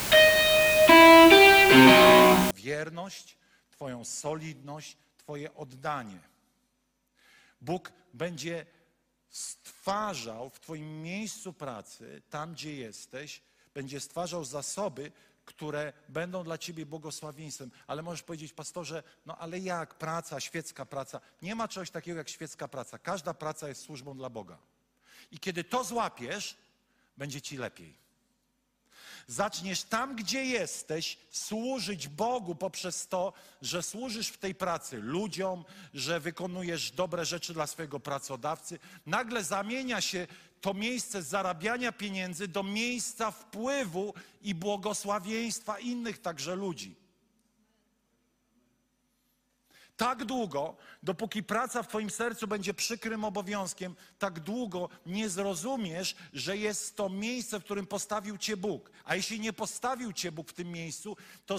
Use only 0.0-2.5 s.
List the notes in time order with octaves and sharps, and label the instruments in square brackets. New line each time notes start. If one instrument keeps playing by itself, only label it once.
[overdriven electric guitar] D#5
E4
G4
C4 G4
F#3 D#5